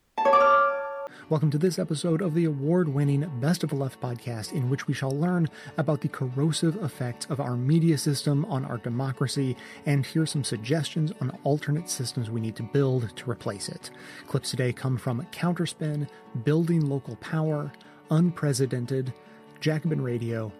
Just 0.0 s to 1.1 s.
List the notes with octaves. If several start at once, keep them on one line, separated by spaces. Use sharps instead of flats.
A5
C#5
D6
F6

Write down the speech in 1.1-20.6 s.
Welcome to this episode of the award winning Best of the Left podcast, in which we shall learn about the corrosive effects of our media system on our democracy and hear some suggestions on alternate systems we need to build to replace it. Clips today come from Counterspin, Building Local Power, Unpresidented, Jacobin Radio,